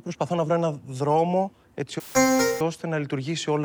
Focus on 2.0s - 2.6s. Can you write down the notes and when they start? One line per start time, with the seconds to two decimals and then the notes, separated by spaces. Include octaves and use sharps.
2.15 C4 C5
2.39 A#4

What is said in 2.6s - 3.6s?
ώστε να λειτουργήσει όλο